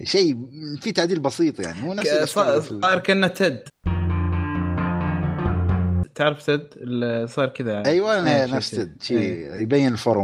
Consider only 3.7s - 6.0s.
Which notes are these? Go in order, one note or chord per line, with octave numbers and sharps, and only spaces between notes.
F2 D#3
D3
D3
F2
F2 D3
D3
D#3
D3
F3
F2
F2 G3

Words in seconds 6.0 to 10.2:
تعرف تد اللي صار كذا. أيوه إيه، أنا نفس تد، شيء إيه. يبين الفرو